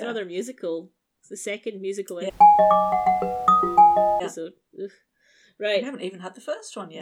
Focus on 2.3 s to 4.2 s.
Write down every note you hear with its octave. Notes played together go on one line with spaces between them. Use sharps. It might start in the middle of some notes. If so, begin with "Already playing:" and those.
G#5
D#5
D6
F#5
F#5
B4
D#6
F4
G#5
D#5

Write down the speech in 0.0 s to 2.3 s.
another musical. It's the second musical Yeah.